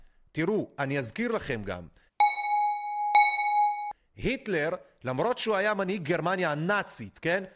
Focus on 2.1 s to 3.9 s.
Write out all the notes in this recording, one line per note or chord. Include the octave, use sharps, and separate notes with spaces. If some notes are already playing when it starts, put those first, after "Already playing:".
G#5
G#5